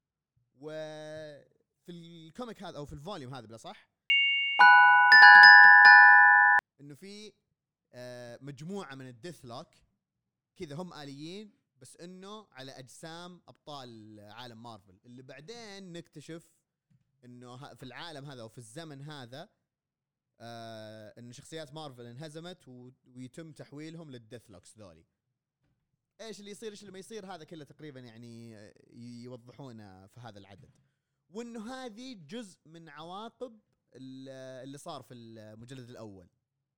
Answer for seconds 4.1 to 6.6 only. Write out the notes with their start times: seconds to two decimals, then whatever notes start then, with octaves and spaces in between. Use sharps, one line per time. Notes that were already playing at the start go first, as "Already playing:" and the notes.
Already playing: C#7 F7
4.59 G#5 B5 F#6
5.12 A6
5.22 G#5 B5 F#6 G#6
5.35 G#6
5.43 A6
5.64 A6
5.85 G#5 B5 F#6 A6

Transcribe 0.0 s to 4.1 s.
وفي ال comic هذا أو في ال volume هذا بلا صح